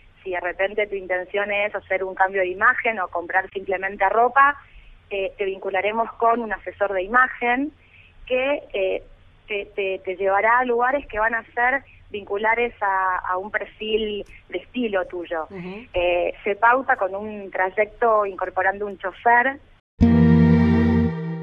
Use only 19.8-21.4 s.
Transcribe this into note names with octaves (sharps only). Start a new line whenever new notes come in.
F2 E3 A#3 G4 A#4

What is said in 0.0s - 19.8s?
Si de repente tu intención es hacer un cambio de imagen o comprar simplemente ropa, eh, te vincularemos con un asesor de imagen que eh, te, llevará a lugares que van a ser vinculares a, un perfil de estilo tuyo. se pauta con un trayecto incorporando un chofer